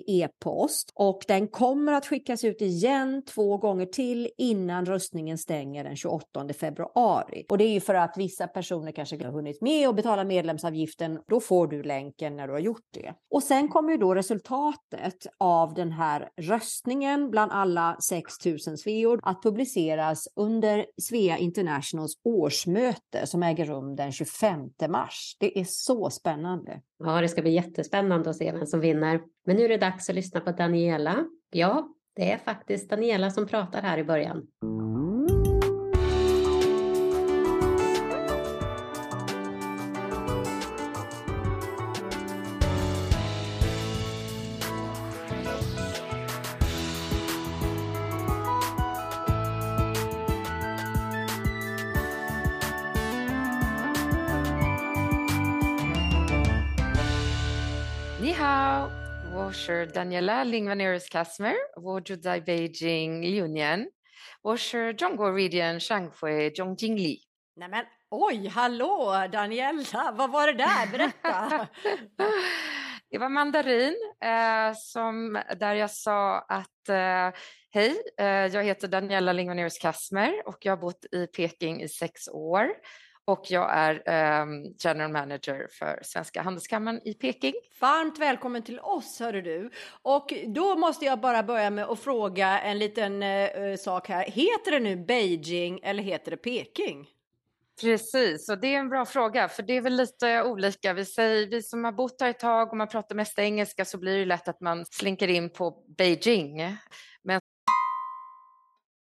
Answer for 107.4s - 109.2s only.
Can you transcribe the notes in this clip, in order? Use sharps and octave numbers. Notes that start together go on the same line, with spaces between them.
B5 C6 D#6